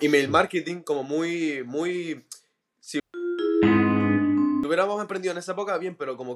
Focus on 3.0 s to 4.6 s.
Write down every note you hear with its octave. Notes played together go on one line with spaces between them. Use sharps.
F4
E4 G#4
G#2 G#3 B3 C4
D4
C4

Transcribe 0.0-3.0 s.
email marketing, como muy, muy... Si